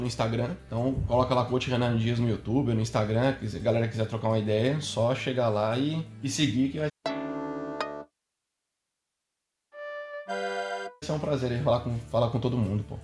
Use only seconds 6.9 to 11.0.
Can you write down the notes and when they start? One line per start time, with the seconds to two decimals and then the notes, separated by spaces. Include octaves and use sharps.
7.06 D2 D#3 A3 C#4 D4 E5 A5
7.80 D#5
9.75 D5
10.28 G3 B4 F5 G6